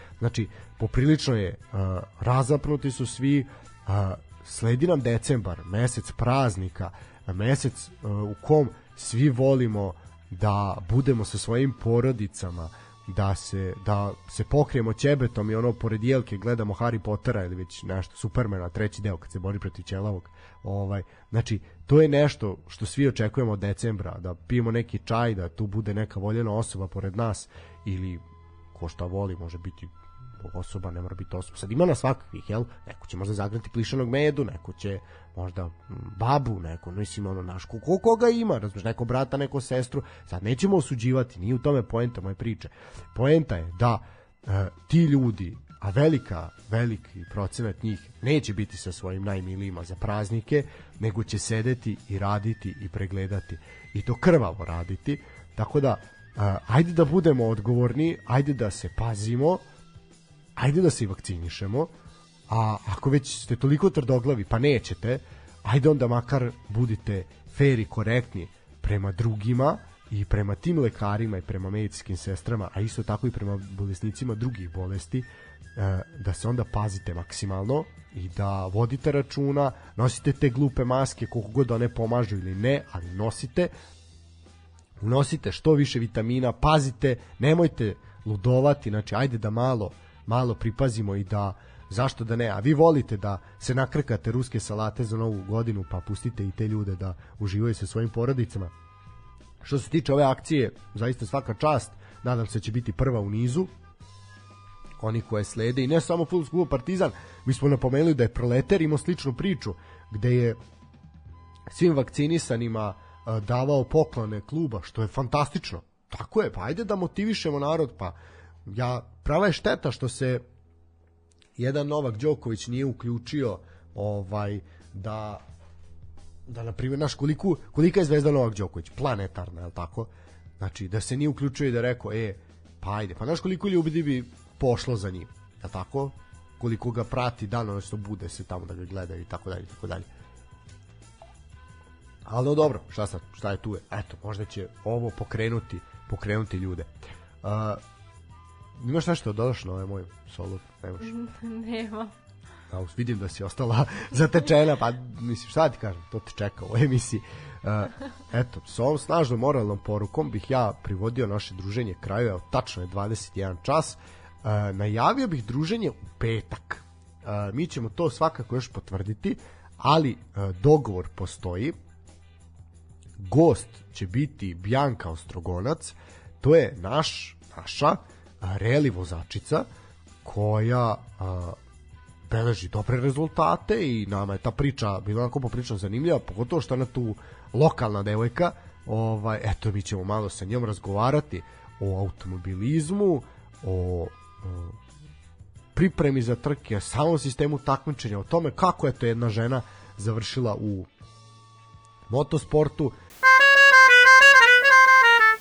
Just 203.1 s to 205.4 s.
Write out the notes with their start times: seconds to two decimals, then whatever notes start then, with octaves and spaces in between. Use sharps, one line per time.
203.24 C5
203.40 C#5
203.56 C#5
203.72 C5
203.89 B4
204.05 C5
204.21 C#5
204.34 C5
204.41 A#4
204.46 B4
204.64 C#5
204.71 C5
204.87 C5
205.03 A#4
205.20 A4